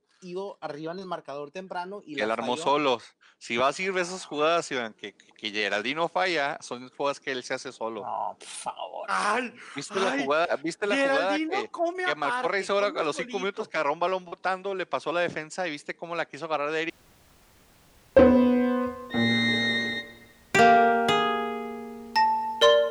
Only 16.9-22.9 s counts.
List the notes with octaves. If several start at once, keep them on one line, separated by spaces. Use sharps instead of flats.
B3 C5
A#2 A#6 C7
A#3 G4 D7
G#4
A5 A#6
A#4 D5 C6